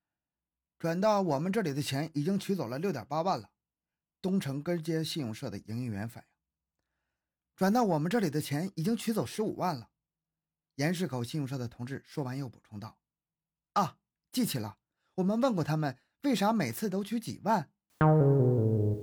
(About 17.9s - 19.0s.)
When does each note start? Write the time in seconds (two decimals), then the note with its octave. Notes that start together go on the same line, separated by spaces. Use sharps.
18.01 D#3
18.20 C#3
18.39 B2
18.58 A2
18.77 G#2